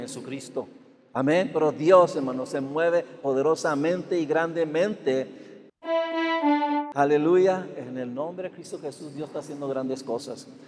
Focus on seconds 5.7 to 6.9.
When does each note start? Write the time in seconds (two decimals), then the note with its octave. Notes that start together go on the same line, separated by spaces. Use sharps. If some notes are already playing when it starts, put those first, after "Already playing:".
5.85 E4
6.14 E4
6.44 D4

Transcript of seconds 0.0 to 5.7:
Jesucristo. Amén. Pero Dios, hermanos, se mueve poderosamente y grandemente.